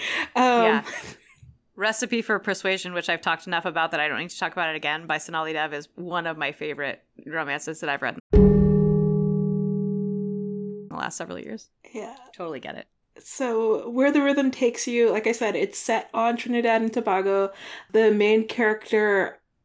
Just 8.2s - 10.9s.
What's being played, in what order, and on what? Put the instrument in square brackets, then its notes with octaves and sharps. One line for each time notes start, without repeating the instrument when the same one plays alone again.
[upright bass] D#3 G3 [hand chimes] G#4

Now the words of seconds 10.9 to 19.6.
the last several years. Yeah. Totally get it. So, Where the Rhythm Takes You, like I said, it's set on Trinidad and Tobago. The main character